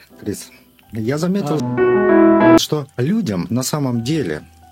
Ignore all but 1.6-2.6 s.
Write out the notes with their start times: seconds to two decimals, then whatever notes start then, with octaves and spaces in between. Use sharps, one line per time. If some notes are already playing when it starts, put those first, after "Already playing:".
Already playing: B2
1.77 F#4
1.93 G#3
2.09 E4
2.40 B2 E4